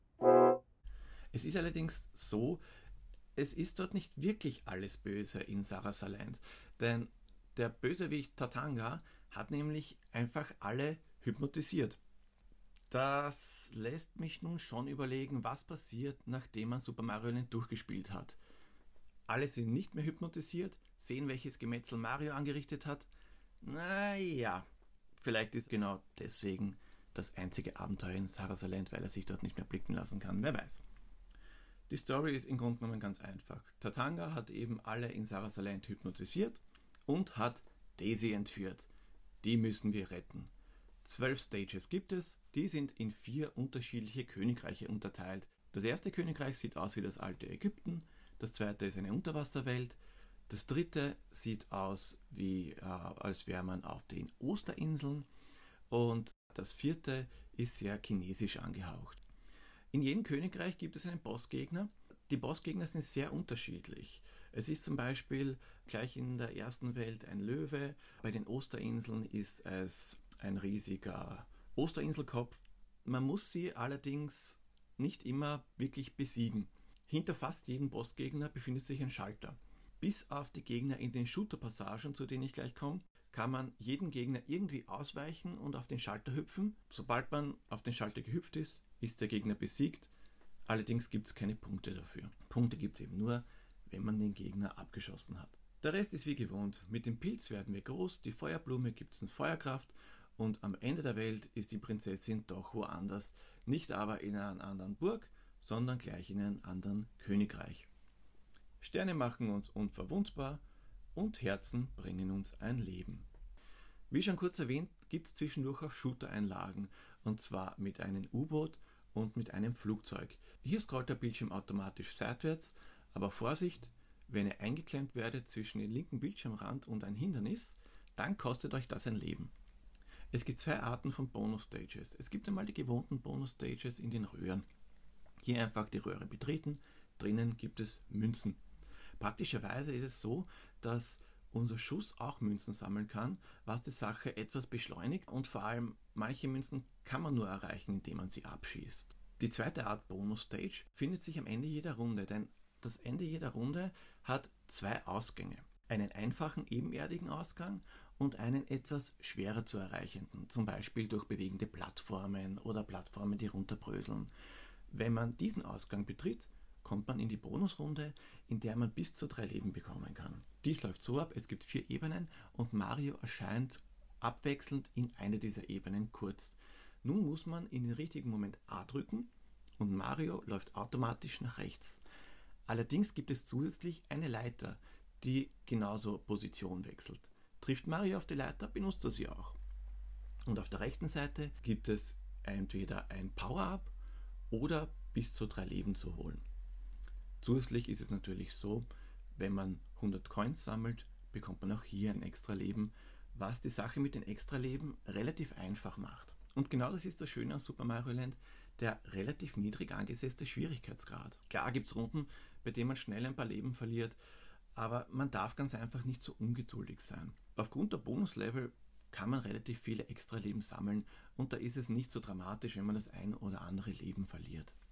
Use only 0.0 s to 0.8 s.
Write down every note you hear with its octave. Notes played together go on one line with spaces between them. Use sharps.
B2 B3 E4 G#4 C5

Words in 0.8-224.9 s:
Es ist allerdings so, es ist dort nicht wirklich alles böse in Sarasaland, denn der Bösewicht Tatanga hat nämlich einfach alle hypnotisiert. Das lässt mich nun schon überlegen, was passiert, nachdem man Super Mario Land durchgespielt hat. Alle sind nicht mehr hypnotisiert, sehen, welches Gemetzel Mario angerichtet hat. Naja, vielleicht ist genau deswegen das einzige Abenteuer in Sarasaland, weil er sich dort nicht mehr blicken lassen kann, wer weiß. Die Story ist im Grunde genommen ganz einfach. Tatanga hat eben alle in Sarasaland hypnotisiert und hat Daisy entführt. Die müssen wir retten. Zwölf Stages gibt es, die sind in vier unterschiedliche Königreiche unterteilt. Das erste Königreich sieht aus wie das alte Ägypten, das zweite ist eine Unterwasserwelt, das dritte sieht aus wie äh, als wäre man auf den Osterinseln und das vierte ist sehr chinesisch angehaucht. In jedem Königreich gibt es einen Bossgegner. Die Bossgegner sind sehr unterschiedlich. Es ist zum Beispiel gleich in der ersten Welt ein Löwe, bei den Osterinseln ist es ein riesiger Osterinselkopf. Man muss sie allerdings nicht immer wirklich besiegen. Hinter fast jedem Bossgegner befindet sich ein Schalter. Bis auf die Gegner in den Shooter-Passagen, zu denen ich gleich komme, kann man jeden Gegner irgendwie ausweichen und auf den Schalter hüpfen. Sobald man auf den Schalter gehüpft ist, ist der Gegner besiegt. Allerdings gibt es keine Punkte dafür. Punkte gibt es eben nur, wenn man den Gegner abgeschossen hat. Der Rest ist wie gewohnt. Mit dem Pilz werden wir groß, die Feuerblume gibt es eine Feuerkraft und am Ende der Welt ist die Prinzessin doch woanders. Nicht aber in einer anderen Burg, sondern gleich in einem anderen Königreich. Sterne machen uns unverwundbar und Herzen bringen uns ein Leben. Wie schon kurz erwähnt, gibt es zwischendurch auch Shooter-Einlagen, und zwar mit einem U-Boot und mit einem Flugzeug. Hier scrollt der Bildschirm automatisch seitwärts, aber Vorsicht, wenn ihr eingeklemmt werdet zwischen den linken Bildschirmrand und ein Hindernis, dann kostet euch das ein Leben. Es gibt zwei Arten von Bonus-Stages. Es gibt einmal die gewohnten Bonus-Stages in den Röhren. Hier einfach die Röhre betreten, drinnen gibt es Münzen. Praktischerweise ist es so, dass unser Schuss auch Münzen sammeln kann, was die Sache etwas beschleunigt und vor allem manche Münzen kann man nur erreichen, indem man sie abschießt. Die zweite Art Bonus-Stage findet sich am Ende jeder Runde, denn das Ende jeder Runde hat zwei Ausgänge. Einen einfachen ebenerdigen Ausgang und einen etwas schwerer zu erreichenden, zum Beispiel durch bewegende Plattformen oder Plattformen, die runterbröseln. Wenn man diesen Ausgang betritt, kommt man in die Bonusrunde, in der man bis zu drei Leben bekommen kann. Dies läuft so ab, es gibt vier Ebenen und Mario erscheint abwechselnd in eine dieser Ebenen kurz. Nun muss man in den richtigen Moment A drücken und Mario läuft automatisch nach rechts. Allerdings gibt es zusätzlich eine Leiter, die genauso Position wechselt. Trifft Mario auf die Leiter, benutzt er sie auch. Und auf der rechten Seite gibt es entweder ein Power-Up oder bis zu drei Leben zu holen. Zusätzlich ist es natürlich so, wenn man 100 Coins sammelt, bekommt man auch hier ein extra Leben, was die Sache mit den extra Leben relativ einfach macht. Und genau das ist das Schöne an Super Mario Land, der relativ niedrig angesetzte Schwierigkeitsgrad. Klar gibt es Runden, bei denen man schnell ein paar Leben verliert, aber man darf ganz einfach nicht so ungeduldig sein. Aufgrund der Bonuslevel kann man relativ viele extra Leben sammeln und da ist es nicht so dramatisch, wenn man das ein oder andere Leben verliert.